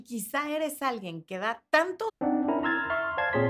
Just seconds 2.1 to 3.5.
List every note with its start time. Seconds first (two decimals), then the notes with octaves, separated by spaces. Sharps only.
2.21 C4 D4 D#4 D5 F#5
2.48 C#4 E4 A#4 A#5
2.63 A#5 C6 E6 F6 G#6 A6
2.90 E5 C6 C#6 F6
3.17 C5 D5 F5 A5 G#6 C7
3.33 A#2 C4 G#4 C#5 C6 B6